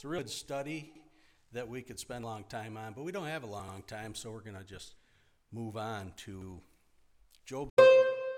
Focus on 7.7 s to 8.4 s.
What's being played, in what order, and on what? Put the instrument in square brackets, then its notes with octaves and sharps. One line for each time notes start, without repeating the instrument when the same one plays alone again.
[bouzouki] C5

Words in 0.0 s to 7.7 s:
a really good study that we could spend a long time on, but we don't have a long time, so we're going to just move on to Job,